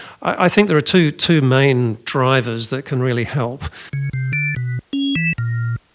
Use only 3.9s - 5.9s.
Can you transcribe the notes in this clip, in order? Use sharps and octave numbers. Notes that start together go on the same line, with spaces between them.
C#3
C3
D3
B2
C#4
E3
A#2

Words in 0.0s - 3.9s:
I, I think there are two two main drivers that can really help.